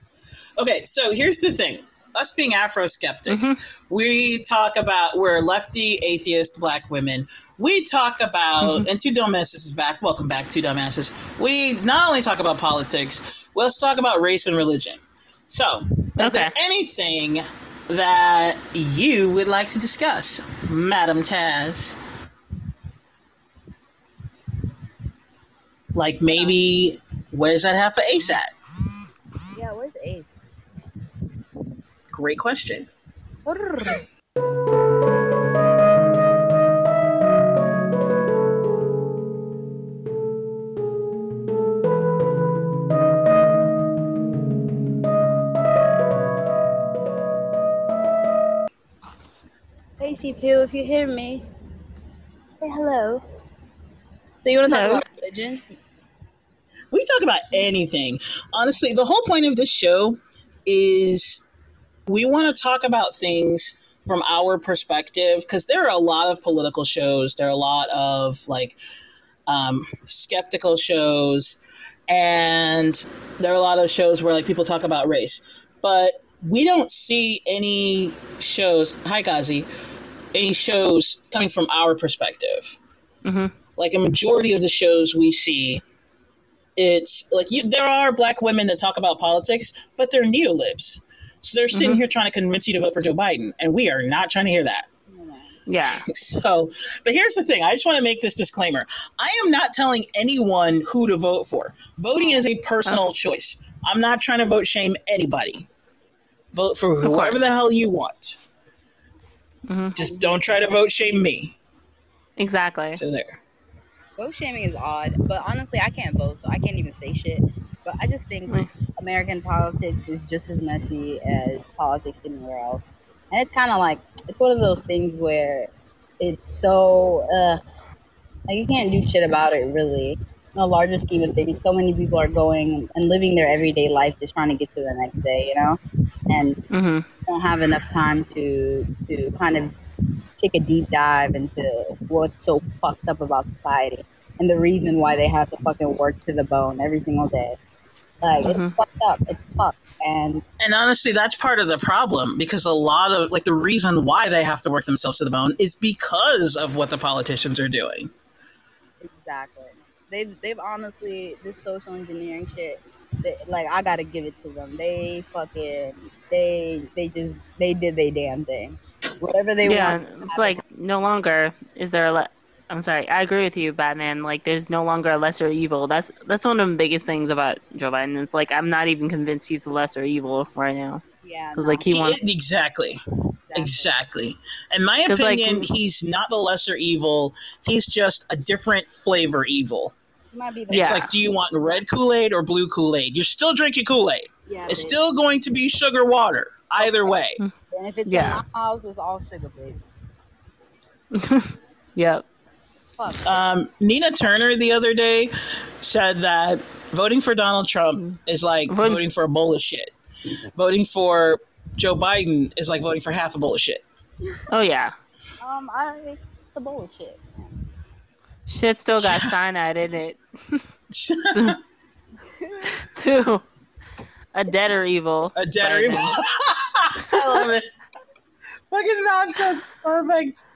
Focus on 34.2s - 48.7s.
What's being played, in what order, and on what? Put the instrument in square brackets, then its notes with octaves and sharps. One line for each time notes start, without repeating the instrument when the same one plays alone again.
[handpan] C#3 B4
C#3
A4
C#3 B4
C#3
C#5
G#3 B4
C#3
C#5
C#3
D#5
G#3
G#3 D#5
D#3
D#3 D#5
D#3
D#3 D#5
D#3
D#3 E5
D#3
F#3 D#5
C#3
A3 C#5
F#3
F#3 B4
C#5
A3 B4
C#3 A4
C#3
F#3 G#4
C#3
C#3
A3
C#3
C#3
F#3
C#3
B2 A4
A3
B2
A3
B2 G#4
B2
A3
B2
G#3 A4
G#3
E3 B4
E3
C#3 B4
E3
E3
C#3
D#3 D#5
D#3
A3 D#5
D#3
D#3
D#3
D#3
A3
C#3
G#3
C#3
G#3
G#3 D#5
C#3
C#3
C#3 E5
D#5
F#3 C#5
F#3
B4
B2 C#5
B2
E5
A3 D#5
B2
A3
B4
F#3
C#5
A3 D#5
B2
A3 D#5
A3
A3 E5
A3 E5
A3 D#5
A3